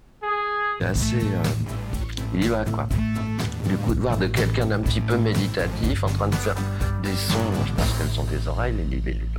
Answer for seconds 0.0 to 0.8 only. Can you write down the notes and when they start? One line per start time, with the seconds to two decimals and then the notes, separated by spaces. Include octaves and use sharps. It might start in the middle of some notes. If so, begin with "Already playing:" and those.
0.23 G#4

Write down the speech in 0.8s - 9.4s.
est assez. Euh, il y va, quoi. Du coup, de voir de quelqu'un d'un petit peu méditatif en train de faire des sons, je pense qu'elles ont des oreilles, les libellules,